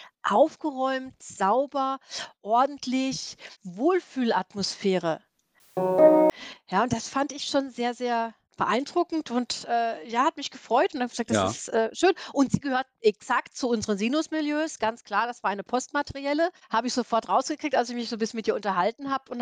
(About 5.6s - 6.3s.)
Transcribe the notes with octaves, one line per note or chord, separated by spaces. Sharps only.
F#3
D#4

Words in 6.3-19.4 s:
Ja, und das fand ich schon sehr, sehr beeindruckend und äh, ja, hat mich gefreut und habe gesagt, das ja. ist äh, schön. Und sie gehört exakt zu unseren Sinusmilieus, ganz klar, das war eine postmaterielle. Habe ich sofort rausgekriegt, als ich mich so ein bisschen mit ihr unterhalten habe und